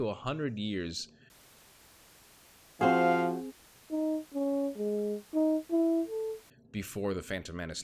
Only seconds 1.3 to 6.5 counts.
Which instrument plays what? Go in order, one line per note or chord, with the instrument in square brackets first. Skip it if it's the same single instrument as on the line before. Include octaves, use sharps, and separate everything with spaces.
[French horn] F3 [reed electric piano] C4 G#4 [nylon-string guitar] F#4 C5 [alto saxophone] F5
[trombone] D#4
C#4
G#3
D#4
E4
A4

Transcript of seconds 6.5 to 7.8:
before the Phantom Menace.